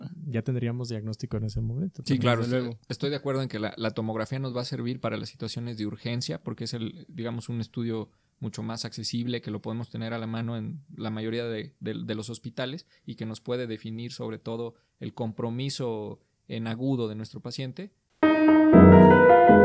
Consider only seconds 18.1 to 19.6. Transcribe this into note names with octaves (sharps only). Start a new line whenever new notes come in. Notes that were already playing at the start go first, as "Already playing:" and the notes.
D#4
D#4
F#2 D#3 G#3 B3 D#4 E4
A#4
B4
F4
D#3 G#3 B4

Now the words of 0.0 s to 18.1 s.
ya tendríamos diagnóstico en ese momento. Sí, claro, estoy, estoy, de acuerdo en que la, la, tomografía nos va a servir para las situaciones de urgencia porque es el, digamos, un estudio mucho más accesible, que lo podemos tener a la mano en la mayoría de, los hospitales y que nos puede definir sobre todo el compromiso en agudo de nuestro paciente.